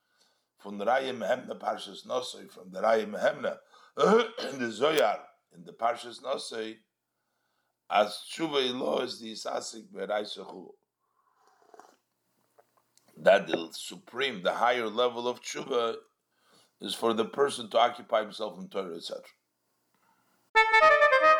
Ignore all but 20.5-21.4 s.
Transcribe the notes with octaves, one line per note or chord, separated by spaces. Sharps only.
A4
A4
D#5
D5
D5
C5
D#5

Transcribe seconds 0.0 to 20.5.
from the Raya Mehemna Parshas Nosoi, from the Raya Mehemna in the Zoyar, in the Parshas Nosoi, as Tshuva Ilo is the Isasik Berai That the supreme, the higher level of Tshuva is for the person to occupy himself in Torah, etc.